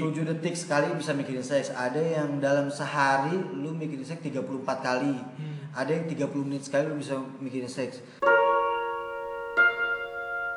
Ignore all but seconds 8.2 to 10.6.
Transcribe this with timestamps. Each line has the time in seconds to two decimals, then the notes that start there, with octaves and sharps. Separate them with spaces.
8.22 A#4 C#5
9.57 F5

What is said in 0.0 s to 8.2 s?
7 detik sekali bisa mikirin seks. Ada yang dalam sehari lu mikirin seks 34 kali. Hmm. ada yang 30 menit sekali lu bisa mikirin seks.